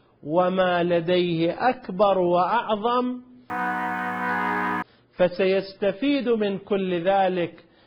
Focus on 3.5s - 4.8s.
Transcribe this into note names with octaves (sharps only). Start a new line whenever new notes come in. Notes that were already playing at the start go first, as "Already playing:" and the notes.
Already playing: G#2 F#3 B3 D#4 B4
G#4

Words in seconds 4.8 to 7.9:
فسيستفيد من كل ذلك